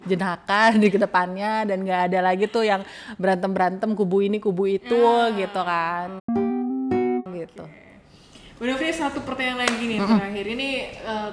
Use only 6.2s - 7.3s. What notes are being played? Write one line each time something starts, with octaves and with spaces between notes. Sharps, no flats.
A#3
G4
B3
C4
B3 F#4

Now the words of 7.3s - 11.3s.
gitu. Mbak Novri satu pertanyaan lagi nih terakhir ini eh,